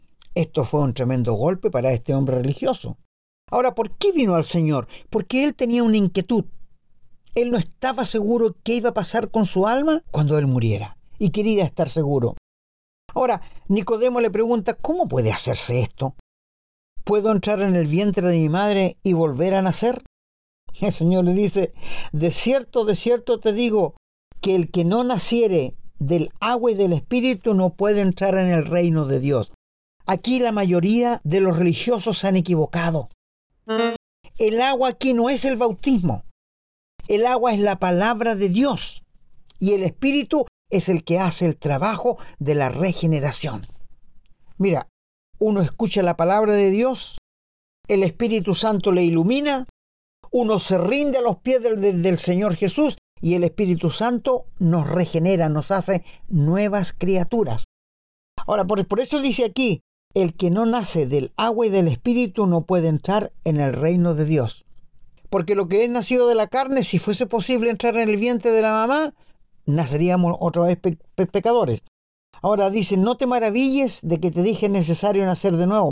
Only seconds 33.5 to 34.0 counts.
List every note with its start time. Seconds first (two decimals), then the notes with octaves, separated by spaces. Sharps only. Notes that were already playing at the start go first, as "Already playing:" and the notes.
33.69 A3
33.78 A#3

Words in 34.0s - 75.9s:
El agua aquí no es el bautismo. El agua es la palabra de Dios y el espíritu es el que hace el trabajo de la regeneración. Mira, uno escucha la palabra de Dios, el Espíritu Santo le ilumina, uno se rinde a los pies del, del, Señor Jesús y el Espíritu Santo nos regenera, nos hace nuevas criaturas. Ahora, por, eso dice aquí, el que no nace del agua y del Espíritu no puede entrar en el reino de Dios. Porque lo que es nacido de la carne, si fuese posible entrar en el vientre de la mamá, naceríamos otra vez pecadores. Ahora dice, no te maravilles de que te dije necesario nacer de nuevo.